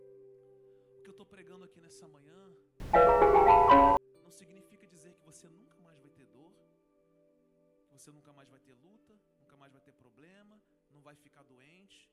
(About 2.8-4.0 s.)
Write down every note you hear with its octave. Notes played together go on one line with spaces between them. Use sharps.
B4 C#5 E5 F5 G#5
G#4 A#5
G4 G#4 C5 G#5
G4 G5 G#5 A#5
F5 A5 B5
C#4 C#5 F5 B5 C6 D6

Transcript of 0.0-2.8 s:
O que eu estou pregando aqui nessa manhã